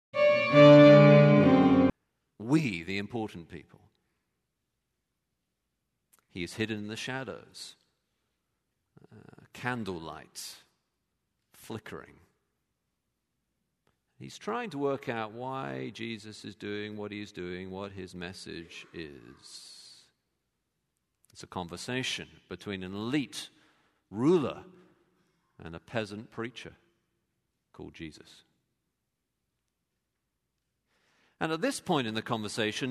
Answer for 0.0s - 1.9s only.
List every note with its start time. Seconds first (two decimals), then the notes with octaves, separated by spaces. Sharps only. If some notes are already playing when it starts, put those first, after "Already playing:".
0.15 C#5 D5
0.51 D3 D4 D5
0.87 D3 G#3
1.37 F#2 C4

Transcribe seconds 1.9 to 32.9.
We, the important people. He is hidden in the shadows, uh, candlelight flickering. He's trying to work out why Jesus is doing what he's doing, what his message is. It's a conversation between an elite ruler and a peasant preacher called Jesus. And at this point in the conversation,